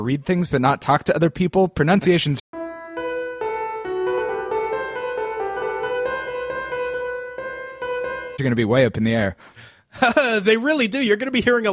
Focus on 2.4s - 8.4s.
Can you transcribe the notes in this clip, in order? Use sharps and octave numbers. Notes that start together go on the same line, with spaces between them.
E4
B4
A4
F#4
B4
A4
G4
A4
C5
B4
A4
G4
B4
A4
B4
C5
B4
C5
B4
B4
C5
B4
C5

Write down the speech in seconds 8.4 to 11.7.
are going to be way up in the air. they really do. You're going to be hearing a